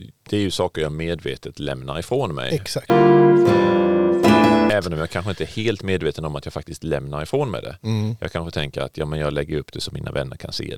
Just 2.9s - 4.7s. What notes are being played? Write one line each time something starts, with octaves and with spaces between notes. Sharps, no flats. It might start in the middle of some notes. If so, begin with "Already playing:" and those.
Already playing: D3 G3 A#3 E4 F4
F2 E3 G3 D4
E2 E3 A3 D4 E5
E5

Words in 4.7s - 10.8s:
Även om jag kanske inte är helt medveten om att jag faktiskt lämnar ifrån mig det. Mm. Jag kanske tänker att ja, men jag lägger upp det så mina vänner kan se